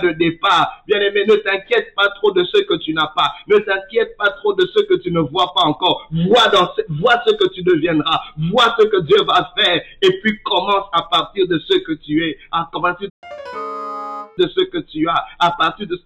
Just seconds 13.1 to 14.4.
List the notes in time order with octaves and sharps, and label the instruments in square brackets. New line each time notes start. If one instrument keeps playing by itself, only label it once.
[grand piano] F5
D5
C#5
B4
[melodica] G#3 C#4 G#4 [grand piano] A4